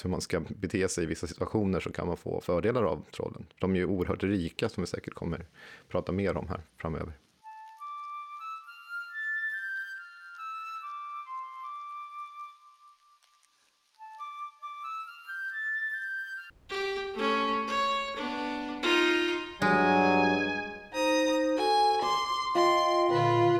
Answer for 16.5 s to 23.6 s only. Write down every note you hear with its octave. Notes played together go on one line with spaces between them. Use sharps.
G4
A3 C#4
C#5
B3 D4
D#4 F4
G2 F#3 G#3 G#5
D#4 C5 A#5 D#6
F#4 A4 G#5
C6 D6 E6
F4 D#5 G5 C6
A#2 D3 F4 B4 D#6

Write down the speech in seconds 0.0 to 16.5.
hur man ska bete sig i vissa situationer så kan man få fördelar av trollen. De är ju oerhört rika som vi säkert kommer prata mer om här framöver.